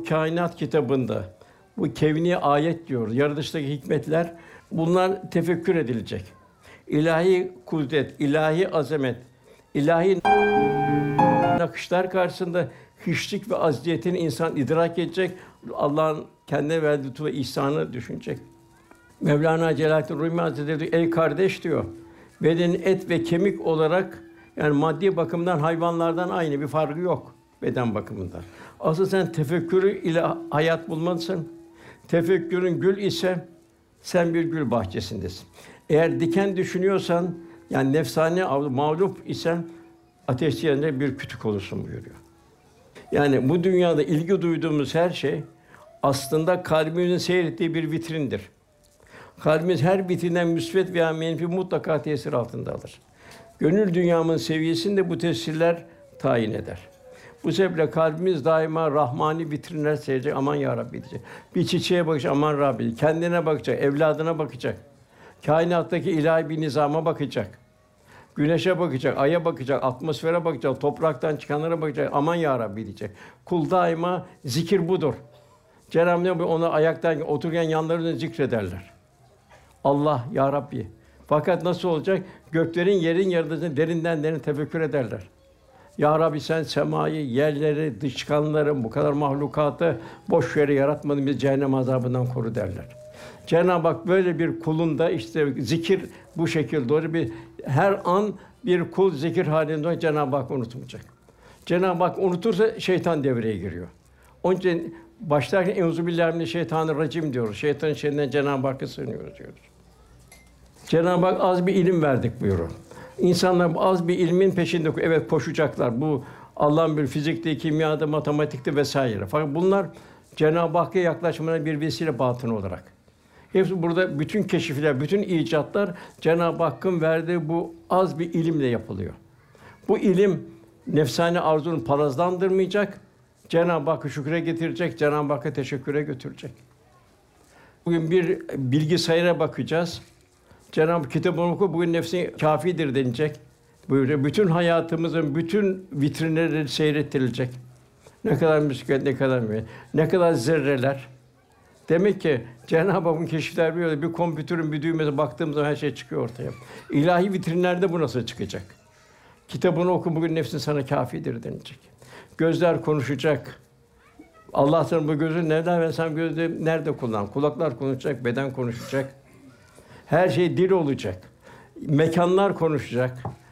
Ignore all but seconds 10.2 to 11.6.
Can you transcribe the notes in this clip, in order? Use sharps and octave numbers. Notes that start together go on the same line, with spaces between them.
G#3 G5
D3
D3
F3 G#5
F5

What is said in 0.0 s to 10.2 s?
kainat kitabında bu kevni ayet diyor. Yaratılıştaki hikmetler bunlar tefekkür edilecek. İlahi kudret, ilahi azamet, ilahi